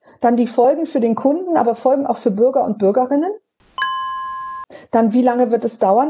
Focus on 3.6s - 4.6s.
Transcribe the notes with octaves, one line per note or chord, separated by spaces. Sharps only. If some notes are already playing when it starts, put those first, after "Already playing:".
C6 G#6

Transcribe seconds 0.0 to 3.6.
dann die Folgen für den Kunden, aber Folgen auch für Bürger und Bürgerinnen.